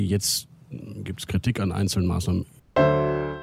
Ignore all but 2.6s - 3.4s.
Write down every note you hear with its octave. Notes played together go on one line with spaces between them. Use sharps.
D2 D3 F#3 C5 E5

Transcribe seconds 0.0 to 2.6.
Jetzt gibt es Kritik an einzelnen Maßnahmen.